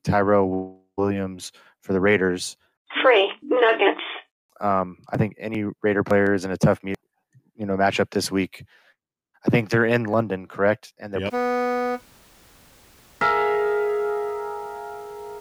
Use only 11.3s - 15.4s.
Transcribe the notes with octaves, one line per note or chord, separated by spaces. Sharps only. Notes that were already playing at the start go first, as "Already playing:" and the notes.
B3
G#4 A#4 E5 F5